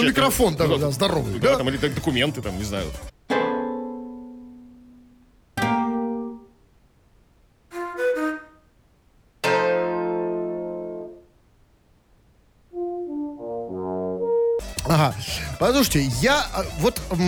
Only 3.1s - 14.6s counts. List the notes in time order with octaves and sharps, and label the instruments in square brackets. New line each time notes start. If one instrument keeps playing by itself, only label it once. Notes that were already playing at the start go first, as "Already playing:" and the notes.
[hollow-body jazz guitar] B3 C#4 G#4 A4 B4 C5
[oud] A#3 G4
[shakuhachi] F4
B4
D#4
[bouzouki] F3 A3 D#4 C5
[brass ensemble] F4
D4
A#2
F#2
A#4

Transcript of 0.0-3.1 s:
Ну, микрофон, там, да, здоровый. Да, да, там, или документы, там, не знаю.